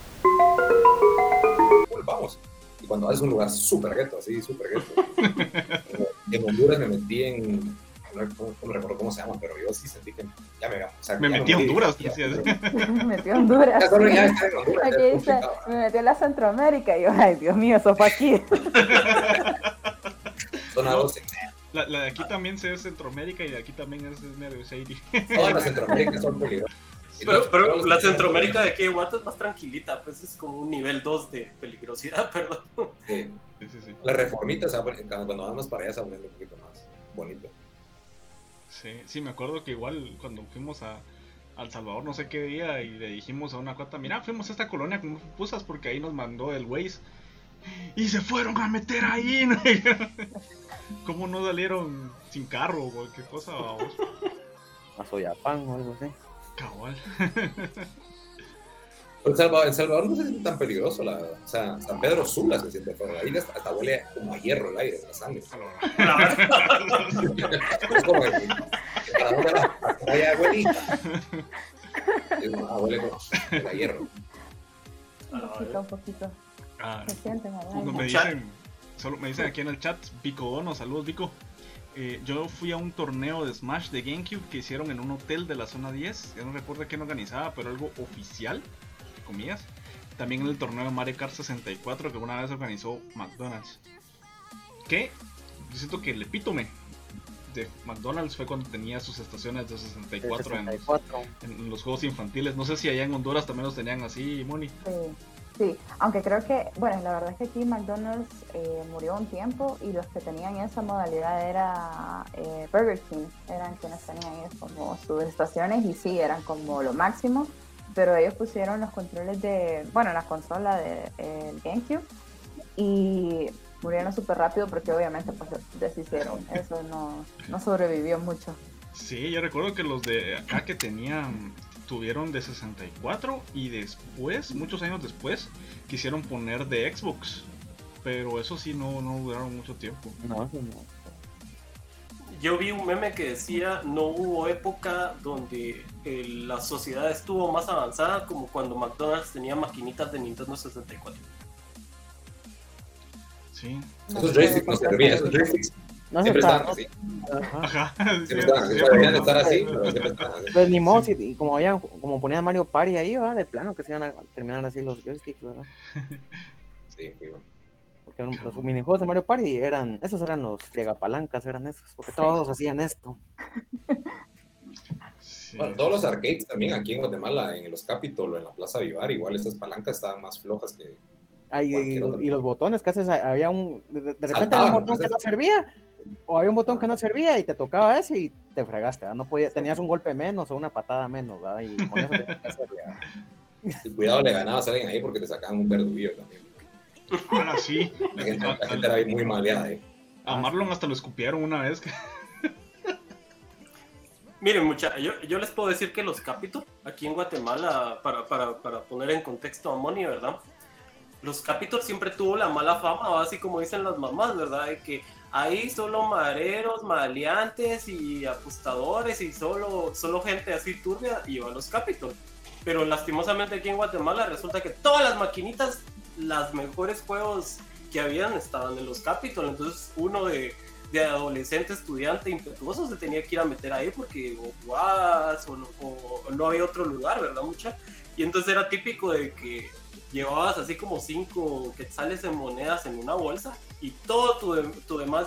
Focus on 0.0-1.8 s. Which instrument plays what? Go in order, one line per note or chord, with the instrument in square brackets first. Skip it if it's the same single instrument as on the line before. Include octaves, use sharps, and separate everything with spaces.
[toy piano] F#4
F5
B4
A#4
B5
G#4
F#5
F#5
A4
E4
G#4